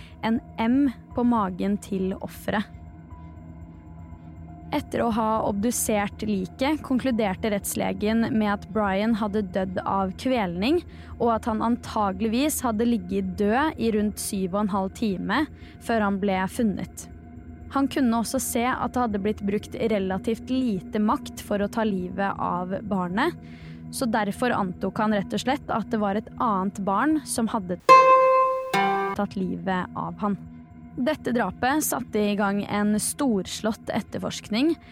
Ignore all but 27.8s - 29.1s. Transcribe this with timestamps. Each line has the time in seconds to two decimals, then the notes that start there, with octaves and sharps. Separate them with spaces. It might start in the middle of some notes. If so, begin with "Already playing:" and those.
27.89 C5
28.74 G3